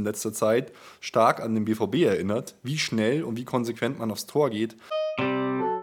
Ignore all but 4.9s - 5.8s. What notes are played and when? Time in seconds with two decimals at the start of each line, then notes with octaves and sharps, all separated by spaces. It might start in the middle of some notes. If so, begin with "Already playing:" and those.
4.91 D#5
5.19 C3 G3 D5
5.59 F#3 A4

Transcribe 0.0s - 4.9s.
in letzter Zeit, stark an den BVB erinnert, wie schnell und wie konsequent man aufs Tor geht.